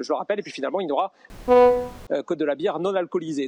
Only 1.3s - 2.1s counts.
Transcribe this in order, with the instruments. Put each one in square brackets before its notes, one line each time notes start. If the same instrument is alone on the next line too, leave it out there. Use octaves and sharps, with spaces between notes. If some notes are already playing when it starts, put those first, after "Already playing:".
[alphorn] B3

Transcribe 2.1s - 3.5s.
que de la bière non alcoolisée.